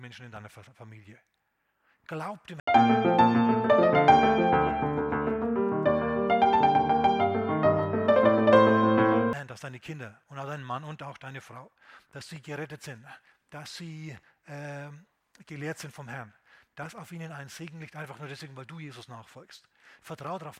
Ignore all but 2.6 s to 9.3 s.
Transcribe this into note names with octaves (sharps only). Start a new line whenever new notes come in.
F5
A#2 G5
A3
F3
A#2 A5
A#2
A3
A3
D5
F3 D#5
D3 F5
D#2 G5
A3
F3
D2
A3
D3
D2
D2
A3
A#3
G3
D#3
D#2 D5
A#3
G3
A#3 F5
G3 G5
A5
D3 G5
D#2 G5
A#3 G5
G3 G5
G2 F5
A3
D#3
G2 D#5
G2
A3
A3 D5
C5
A2 D5
A3
D5
A2 C5
A3
A2
A2
A#3